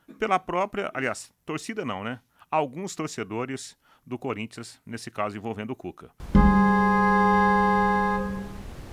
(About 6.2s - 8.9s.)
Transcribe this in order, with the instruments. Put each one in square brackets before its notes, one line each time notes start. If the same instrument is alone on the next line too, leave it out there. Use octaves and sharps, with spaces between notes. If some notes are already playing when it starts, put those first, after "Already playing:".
[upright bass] G3 [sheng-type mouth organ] G#4 C5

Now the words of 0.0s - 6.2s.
pela própria, aliás, torcida não, né? alguns torcedores do Corinthians, nesse caso envolvendo o Cuca.